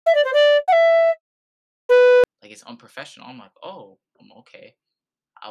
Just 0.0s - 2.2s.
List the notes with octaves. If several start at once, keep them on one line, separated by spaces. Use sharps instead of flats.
E5
D5
C5
D5
F#5
E5
B4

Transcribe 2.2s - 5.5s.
like it's unprofessional." I'm like, "Oh, I'm okay." I